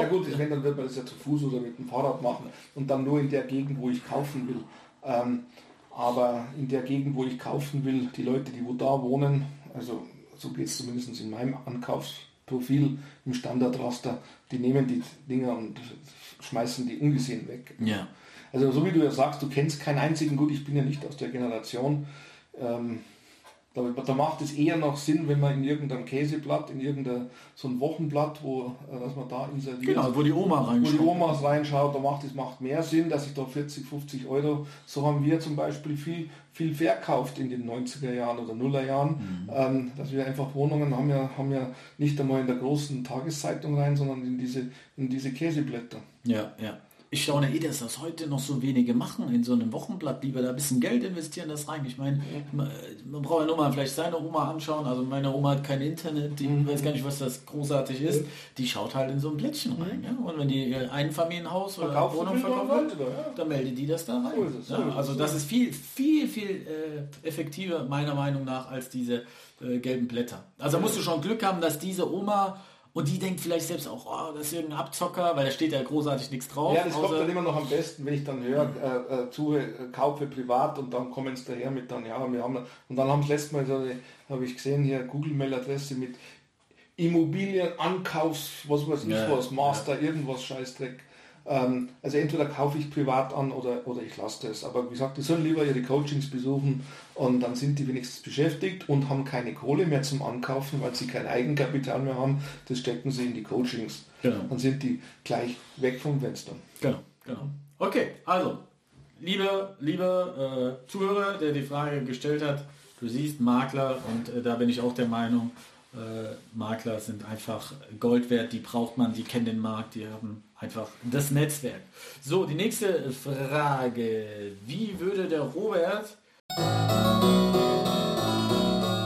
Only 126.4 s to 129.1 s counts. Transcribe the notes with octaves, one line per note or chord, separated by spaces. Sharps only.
F#5
A1 A2 E3
B1 A2 A3 E5
C#5
B1 B2 F#3 B3 B4
E2 B2 F#3 B3
E2 B2 A3 A4
A1 A2 A3 A4
E4
E4
B1 B2 A3 E4
A2 A3